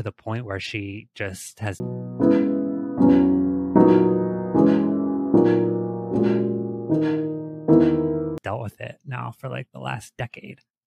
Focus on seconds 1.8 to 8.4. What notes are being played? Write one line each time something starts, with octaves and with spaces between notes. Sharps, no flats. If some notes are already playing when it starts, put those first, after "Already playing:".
Already playing: B2 F#3
C#3 G#3 B3 E4
E2 C#3 F#3 C#4
A#2 F#3 B3 D#4 F#4
F#2 C#3 E3 G#3 C#4
A#2 F#3 B3 D#4 F#4
A#2 G#3 C#4 F#4
D#3 A#3 D#4
E2 D#3 A#3 E4